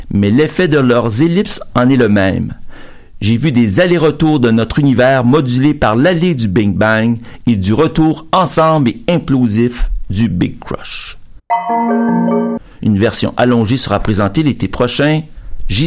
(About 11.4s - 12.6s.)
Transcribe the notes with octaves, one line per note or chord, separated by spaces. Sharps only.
F5 A#5 C#6
A#3 D#4
A#3
G#4 C#5
F3 D#4
G#4 C#5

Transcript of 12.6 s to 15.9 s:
Une version allongée sera présentée l'été prochain. J'y